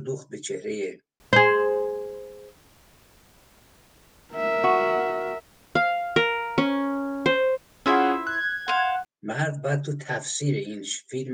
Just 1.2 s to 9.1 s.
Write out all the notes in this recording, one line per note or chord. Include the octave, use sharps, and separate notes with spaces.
G#4 C5
A#4 E5
F#4
F5
A#4
C#4
C5
C#4 E4 F4 G#4 C5 E5 F#5
F#6 G#6
C5 F5 F#5